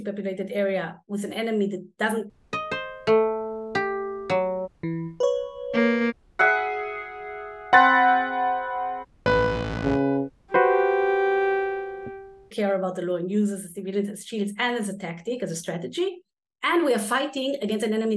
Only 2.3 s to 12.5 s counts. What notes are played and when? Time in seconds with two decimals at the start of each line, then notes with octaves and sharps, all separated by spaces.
2.53 D#5
2.71 C5
3.07 A3
3.75 G4
4.30 F#3
4.83 E3
5.20 B4 C#5
5.73 A#3
6.39 G#4 E5 F#5
7.73 C4 B4 F#5 A6
9.26 A1 B4
9.84 C#3
10.54 F#4 G4 B4 C5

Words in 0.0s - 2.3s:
populated area with an enemy that doesn't